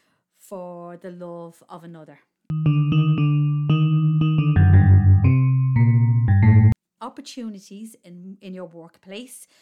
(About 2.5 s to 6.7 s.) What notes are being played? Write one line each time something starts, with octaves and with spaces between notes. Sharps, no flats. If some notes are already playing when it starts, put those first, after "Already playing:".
Already playing: D#3
D3
D#3
D3
D#3
D#3
D3
F#2
G2
C3
A#2
G2
A2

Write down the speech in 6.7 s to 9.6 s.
opportunities in, in your workplace,